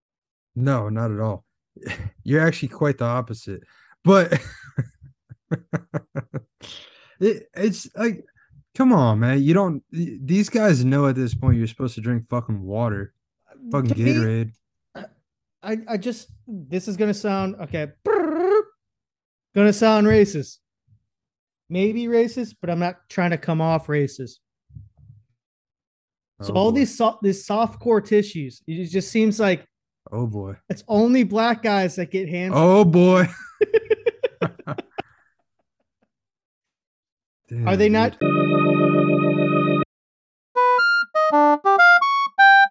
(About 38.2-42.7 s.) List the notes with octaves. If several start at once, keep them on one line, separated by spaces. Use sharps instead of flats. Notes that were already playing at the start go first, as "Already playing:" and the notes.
D3 F3 G3 D4 D#5 D#6
B4
F6
D#5
D4
G4
F5
C#6
G5